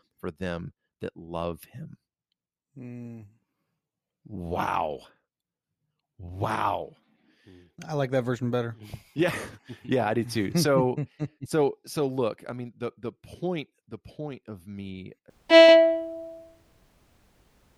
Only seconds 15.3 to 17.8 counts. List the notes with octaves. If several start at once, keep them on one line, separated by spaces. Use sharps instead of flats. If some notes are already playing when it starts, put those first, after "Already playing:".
E4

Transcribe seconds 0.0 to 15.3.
for them that love him. Mm. Wow. Wow. I like that version better. Yeah. Yeah, I do too. So so so look, I mean the the point the point of me